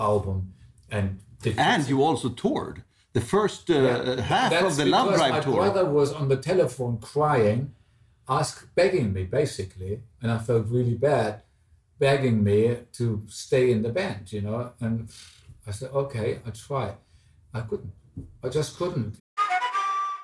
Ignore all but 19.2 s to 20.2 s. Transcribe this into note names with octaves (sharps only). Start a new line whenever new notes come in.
D#6
F#5
B5
D6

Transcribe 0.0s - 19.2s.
album. And did And you also toured. The first uh, half That's of the Love Drive my tour. brother was on the telephone crying, ask, begging me basically, and I felt really bad, begging me to stay in the band, you know. And I said, okay, I try. I couldn't. I just couldn't.